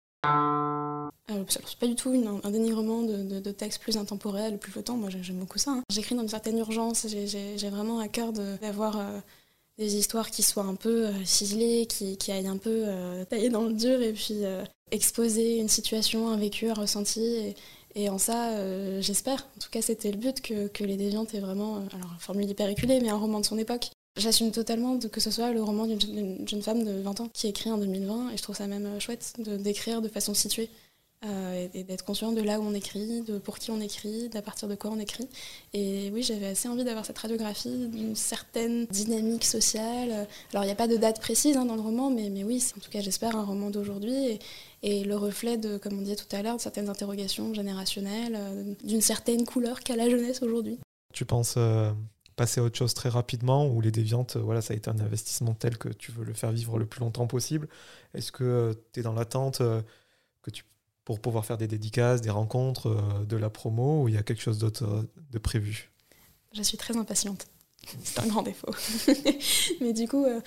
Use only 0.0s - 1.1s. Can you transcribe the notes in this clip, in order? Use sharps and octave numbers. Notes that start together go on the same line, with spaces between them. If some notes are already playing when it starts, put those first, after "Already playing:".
D3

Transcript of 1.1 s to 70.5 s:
Euh, c'est pas du tout un dénigrement de, de, textes plus intemporels, plus flottants. Moi, j'aime beaucoup ça. Hein. J'écris dans une certaine urgence. J'ai vraiment à cœur d'avoir des histoires qui soient un peu ciselées, qui, qui, aillent un peu tailler dans le dur et puis exposer une situation, un vécu, un ressenti. Et en ça, euh, j'espère, en tout cas c'était le but, que, Les Déviantes est vraiment, euh, alors formule hyper éculée, mais un roman de son époque. J'assume totalement que ce soit le roman d'une jeune femme de 20 ans qui écrit en 2020, et je trouve ça même euh, chouette de d'écrire de façon située. Et, d'être conscient de là où on écrit, de pour qui on écrit, d'à partir de quoi on écrit. Et oui, j'avais assez envie d'avoir cette radiographie d'une certaine dynamique sociale. Alors, il n'y a pas de date précise hein, dans le roman, mais, mais oui, en tout cas, j'espère un roman d'aujourd'hui. Et, le reflet de, comme on disait tout à l'heure, de certaines interrogations générationnelles, euh, d'une certaine couleur qu'a la jeunesse aujourd'hui. Tu penses euh, passer à autre chose très rapidement ou les déviantes, euh, voilà, ça a été un investissement tel que tu veux le faire vivre le plus longtemps possible Est-ce que tu es dans l'attente que tu pour pouvoir faire des dédicaces, des rencontres, de la promo, ou il y a quelque chose d'autre de prévu? Je suis très impatiente. C'est un grand défaut. Mais du coup,